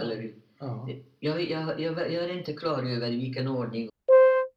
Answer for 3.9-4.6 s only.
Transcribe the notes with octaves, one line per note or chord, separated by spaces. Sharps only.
C5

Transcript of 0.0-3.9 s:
Eller, Ja. jag, jag, jag, jag är inte klar över i vilken ordning.